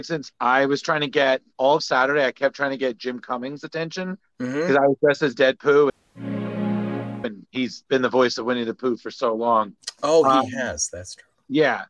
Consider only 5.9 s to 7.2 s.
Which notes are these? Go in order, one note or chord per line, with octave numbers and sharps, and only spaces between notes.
A#2 F3 G#3 C#4